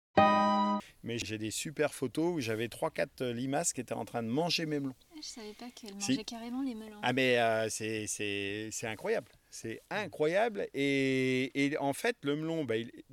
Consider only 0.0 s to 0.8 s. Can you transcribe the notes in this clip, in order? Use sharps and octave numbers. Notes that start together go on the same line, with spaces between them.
G#3 D#4 D#5 G5 B5